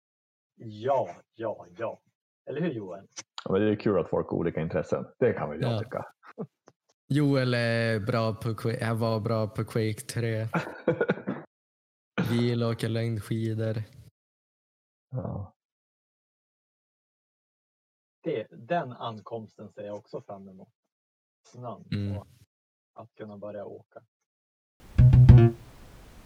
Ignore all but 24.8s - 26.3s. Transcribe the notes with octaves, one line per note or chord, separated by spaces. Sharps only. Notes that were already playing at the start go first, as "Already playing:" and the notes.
B2
B2
B2
A#2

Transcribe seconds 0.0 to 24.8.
Ja, ja, ja. Eller hur Johan? Ja, men det är kul att folk har olika intressen. Det kan väl jag Ja. tycka. Joel är bra på, han var bra på Quake 3. Vill åka längdskidor. ja. Det, den ankomsten ser jag också fram emot. Snön Mm. att kunna börja åka.